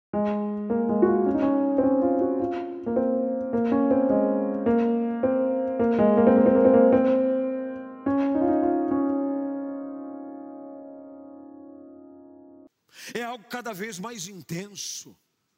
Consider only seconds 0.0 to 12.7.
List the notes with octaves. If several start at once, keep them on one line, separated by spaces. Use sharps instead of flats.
G#3
A#3
G#3
F#4
F4
C#4
D#4
C#4
C4
C#4
F4
F#4
F4
A#3
C4
A#3
C#4
C4
G#3
A#3
C4
A#3
G#3
A#3
C4
A#3
C4
A#3
C4
A#3
C4
C#4
D#4
F4
D#4
F4
C#4